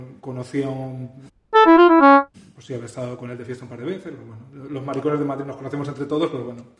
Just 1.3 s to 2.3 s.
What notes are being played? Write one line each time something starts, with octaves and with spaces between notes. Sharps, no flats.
A4
E4
F4
E4
C#4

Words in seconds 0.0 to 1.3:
conocía, un,